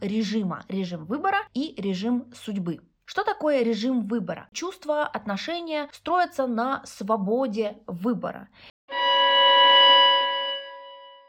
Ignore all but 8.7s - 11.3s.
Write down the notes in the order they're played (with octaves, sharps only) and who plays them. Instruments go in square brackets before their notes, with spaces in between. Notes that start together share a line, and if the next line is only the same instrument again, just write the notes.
[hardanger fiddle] C#5 B5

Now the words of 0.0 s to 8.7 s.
режима. Режим выбора и режим судьбы. Что такое режим выбора? Чувства, отношения строятся на свободе выбора.